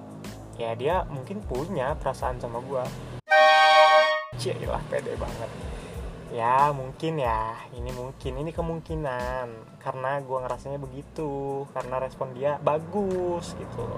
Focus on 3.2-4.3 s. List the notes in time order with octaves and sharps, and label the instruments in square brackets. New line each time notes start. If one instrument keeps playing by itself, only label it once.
[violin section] D#5 A#5 C#6 [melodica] G5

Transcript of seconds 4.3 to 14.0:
lah pede banget. Ya mungkin ya. Ini mungkin ini kemungkinan karena gue ngerasanya begitu karena respon dia bagus gitu.